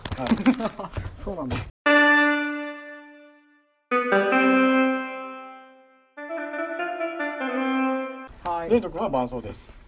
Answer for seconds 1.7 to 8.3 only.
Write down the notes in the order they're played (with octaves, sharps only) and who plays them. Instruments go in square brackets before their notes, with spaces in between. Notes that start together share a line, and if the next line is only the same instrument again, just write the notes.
[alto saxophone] D4
B3
G3
C4
D4
E4
D4
D4
E4
F4
E4
D4
C4
B3
C4